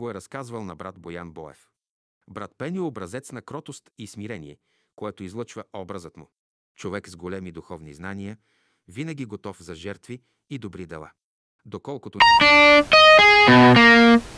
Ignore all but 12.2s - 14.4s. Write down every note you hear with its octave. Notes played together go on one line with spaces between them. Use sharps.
A#5
D4
D#5
G#4
B2
A#3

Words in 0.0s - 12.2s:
го е разказвал на брат Боян Боев. Брат Пеню е образец на кротост и смирение, което излъчва образът му. Човек с големи духовни знания, винаги готов за жертви и добри дела. Доколкото